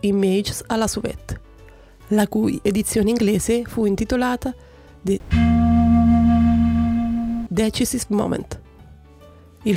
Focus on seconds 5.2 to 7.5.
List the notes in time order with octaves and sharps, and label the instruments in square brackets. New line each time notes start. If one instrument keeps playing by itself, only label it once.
[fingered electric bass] E2 [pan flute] A#3